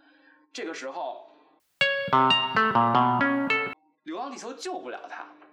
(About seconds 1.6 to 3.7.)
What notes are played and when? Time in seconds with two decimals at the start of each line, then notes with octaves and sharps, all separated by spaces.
1.81 C#5
2.13 C3
2.30 A#5
2.57 A3
2.75 A#2
2.95 B2
3.21 C#4
3.50 A4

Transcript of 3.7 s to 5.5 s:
流浪地球救不了他，